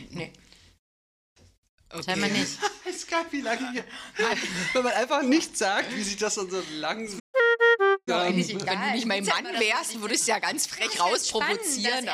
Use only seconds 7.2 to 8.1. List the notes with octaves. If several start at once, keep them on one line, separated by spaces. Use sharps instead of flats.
C5
A#4
A#4
G4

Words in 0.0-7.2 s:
Nee, Okay. scheinbar nicht. Es gab wie lange hier. Wenn man einfach nichts sagt, wie sich das dann so langsam.